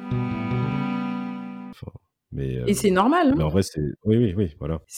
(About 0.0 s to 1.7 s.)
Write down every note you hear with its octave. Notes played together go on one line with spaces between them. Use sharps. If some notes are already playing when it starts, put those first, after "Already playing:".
Already playing: G3 B3
B2
A2
B2
D3
C#3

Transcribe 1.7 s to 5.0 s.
Enfin, mais, euh, et c'est normal. Hein mais en vrai, c'est. Oui, oui, oui, voilà.